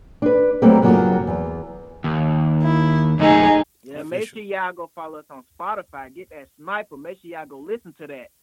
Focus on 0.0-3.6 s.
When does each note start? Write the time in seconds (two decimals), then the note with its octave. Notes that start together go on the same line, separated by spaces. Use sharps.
0.22 D4 B4
0.62 F#3 G3 A3 A#3 C4
0.82 G2 C#3 F#3 A#3 F4
1.27 E2
2.04 D#2
2.61 E4
3.19 F#2 A3 D#4 G#4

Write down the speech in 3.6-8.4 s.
Yeah, make sure y'all go follow us on Spotify. Get that sniper. Make sure y'all go listen to that.